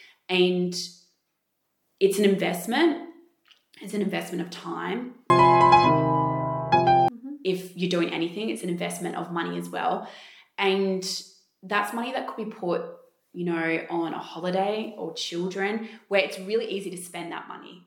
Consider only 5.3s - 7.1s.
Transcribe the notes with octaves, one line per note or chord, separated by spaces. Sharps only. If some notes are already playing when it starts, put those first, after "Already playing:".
Already playing: C3 F3 G#5 C6
B5
B5
G#5
C3 D#3 B5
C3 F3 G#5
G5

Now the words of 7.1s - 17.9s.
If you're doing anything, it's an investment of money as well. And that's money that could be put, you know, on a holiday or children, where it's really easy to spend that money,